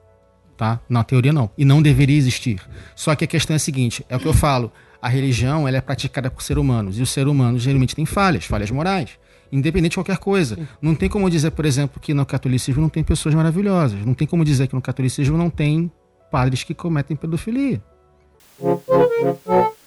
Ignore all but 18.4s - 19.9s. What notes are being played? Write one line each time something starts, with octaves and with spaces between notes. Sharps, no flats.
C#3 F3
C#3 F3 C5
B4
A#4
C#3 F3
B2 F#3 A4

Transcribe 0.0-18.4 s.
Tá? Na teoria, não. E não deveria existir. Só que a questão é a seguinte: é o que eu falo. A religião ela é praticada por seres humanos. E os seres humanos geralmente têm falhas, falhas morais. Independente de qualquer coisa. Não tem como dizer, por exemplo, que no catolicismo não tem pessoas maravilhosas. Não tem como dizer que no catolicismo não tem padres que cometem pedofilia.